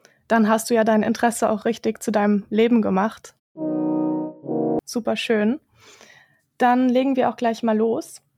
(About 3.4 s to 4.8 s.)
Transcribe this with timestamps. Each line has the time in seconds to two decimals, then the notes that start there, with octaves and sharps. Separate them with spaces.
3.57 D#3 F#3 B3 D#4
4.44 C#3 E3 A#3 D#4 F#4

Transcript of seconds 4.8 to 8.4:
Super schön. Dann legen wir auch gleich mal los.